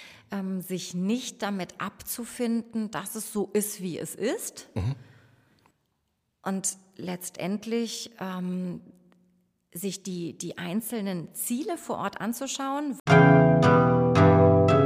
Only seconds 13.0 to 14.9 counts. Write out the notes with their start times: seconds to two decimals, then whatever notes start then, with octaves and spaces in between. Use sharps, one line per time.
13.07 E2 C#3 E3 F5 G5
13.62 B2 G3 B3
14.15 G2 E3 G3
14.68 C#3 E5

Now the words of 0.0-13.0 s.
ähm, sich nicht damit abzufinden, dass es so ist, wie es ist. Mhm. Und letztendlich ähm, sich die, die einzelnen Ziele vor Ort anzuschauen.